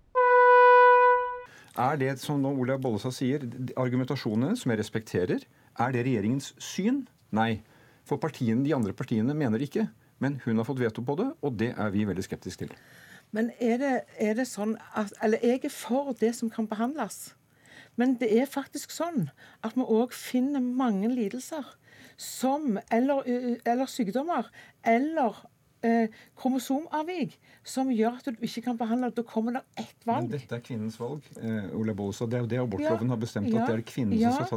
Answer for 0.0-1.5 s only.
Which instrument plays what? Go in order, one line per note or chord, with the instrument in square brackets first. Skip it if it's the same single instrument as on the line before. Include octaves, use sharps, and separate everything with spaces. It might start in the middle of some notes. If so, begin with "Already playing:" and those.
[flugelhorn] B4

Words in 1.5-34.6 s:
Er det, som nå Olaug Bollestad sier, argumentasjonene, som jeg respekterer, er det regjeringens syn? Nei. For partiene, de andre partiene mener det ikke. Men hun har fått veto på det, og det er vi veldig skeptiske til. Men er det, er det sånn at Eller jeg er for det som kan behandles. Men det er faktisk sånn at vi òg finner mange lidelser som Eller, eller sykdommer. Eller eh, kromosomavvik som gjør at du ikke kan behandle. Da kommer det ett Men dette er kvinnens valg. Eh, Ola Bollestad. Det er jo det abortloven har bestemt, Ja, at det er kvinnen ja, som skal